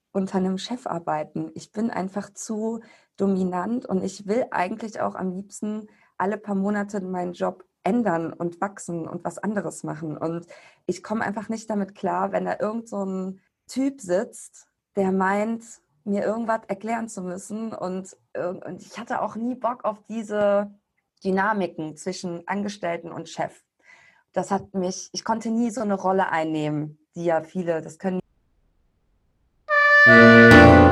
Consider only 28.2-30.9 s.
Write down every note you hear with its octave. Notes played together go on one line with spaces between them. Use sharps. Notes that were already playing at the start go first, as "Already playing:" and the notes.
D5
A#2 E5 F#6
F2 B2 D4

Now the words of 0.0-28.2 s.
unter einem Chef arbeiten. Ich bin einfach zu dominant und ich will eigentlich auch am liebsten alle paar Monate meinen Job ändern und wachsen und was anderes machen. Und ich komme einfach nicht damit klar, wenn da irgend so ein Typ sitzt, der meint, mir irgendwas erklären zu müssen. Und, und ich hatte auch nie Bock auf diese Dynamiken zwischen Angestellten und Chef. Das hat mich, ich konnte nie so eine Rolle einnehmen die ja viele, das können